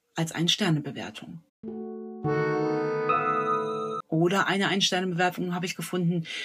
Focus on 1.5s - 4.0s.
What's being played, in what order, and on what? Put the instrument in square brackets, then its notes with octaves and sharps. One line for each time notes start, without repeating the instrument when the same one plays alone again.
[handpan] A3 F#4
[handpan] D3 D#3 [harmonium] D#4 A4 [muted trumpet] F#4
[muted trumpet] B3
[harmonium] A2 [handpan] B4 F5 [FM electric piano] D#6 E6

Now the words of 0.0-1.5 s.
als Ein-Sterne-Bewertung.